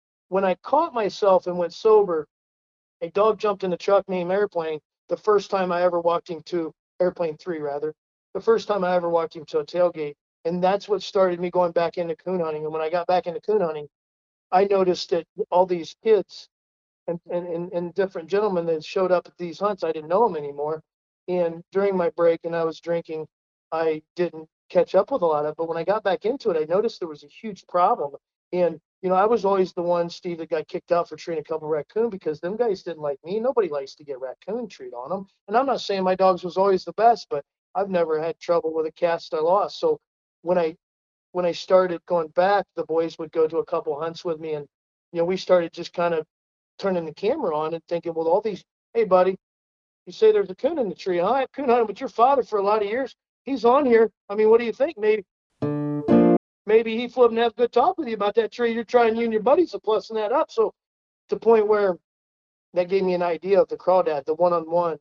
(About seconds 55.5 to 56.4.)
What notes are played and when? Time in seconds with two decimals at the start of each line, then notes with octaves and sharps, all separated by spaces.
55.62 D3
56.08 F3 A#3 D4 F4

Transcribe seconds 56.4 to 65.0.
maybe he flipped and have a good talk with you about that tree. You're trying you and your buddies are plussing that up. So to the point where that gave me an idea of the crawdad, the one-on-one.